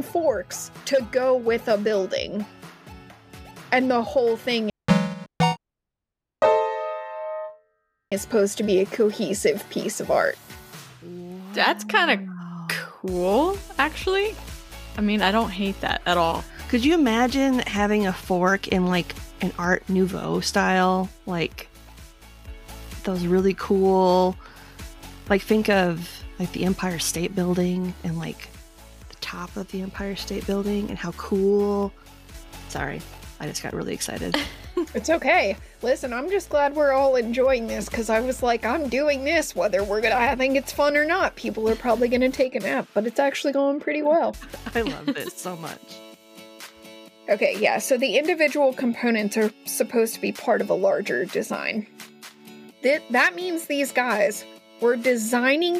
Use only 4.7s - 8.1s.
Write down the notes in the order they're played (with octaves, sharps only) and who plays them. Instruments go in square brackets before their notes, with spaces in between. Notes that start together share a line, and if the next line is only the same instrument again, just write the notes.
[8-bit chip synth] E3 F#3 G#3
E3 F#5 A#5
[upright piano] A4 C5 D#5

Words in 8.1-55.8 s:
is supposed to be a cohesive piece of art. That's kind of cool, actually. I mean, I don't hate that at all. Could you imagine having a fork in like an Art Nouveau style? Like those really cool Like think of like the Empire State Building and like the top of the Empire State Building and how cool. Sorry, I just got really excited. It's okay. Listen, I'm just glad we're all enjoying this because I was like, I'm doing this whether we're gonna I think it's fun or not. People are probably gonna take a nap, but it's actually going pretty well. I love this so much. Okay, yeah, so the individual components are supposed to be part of a larger design. That, that means these guys were designing